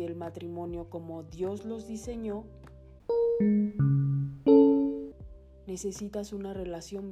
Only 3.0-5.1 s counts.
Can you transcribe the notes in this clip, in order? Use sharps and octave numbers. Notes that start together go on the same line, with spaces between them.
A#4
G#3
C#3
C#4 A4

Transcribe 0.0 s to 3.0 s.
el matrimonio como Dios los diseñó,